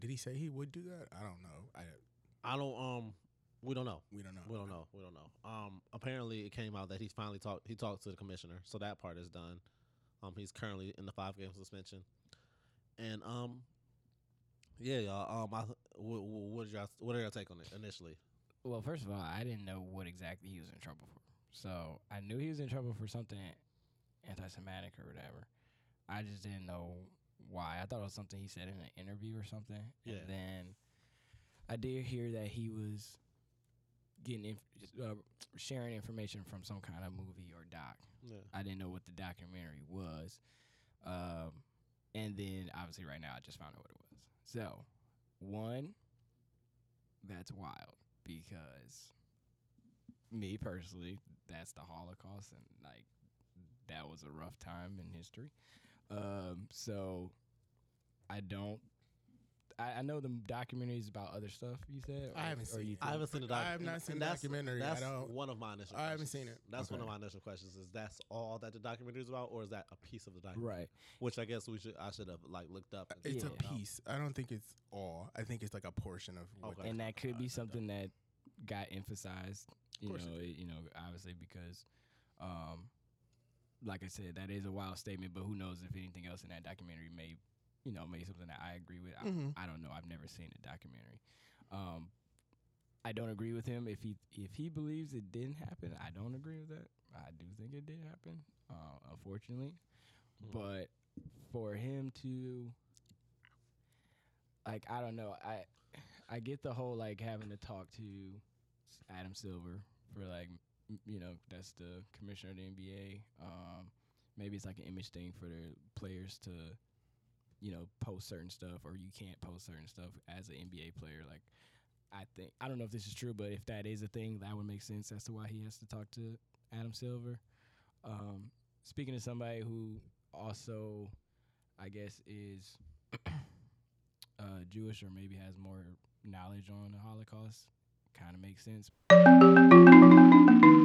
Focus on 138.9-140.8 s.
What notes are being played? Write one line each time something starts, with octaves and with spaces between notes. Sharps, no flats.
F3 D5
C4
F3 G4
C4
F3 F4
C4
D#4
F3
D#4
C4
D4
A#3
D#3 D#4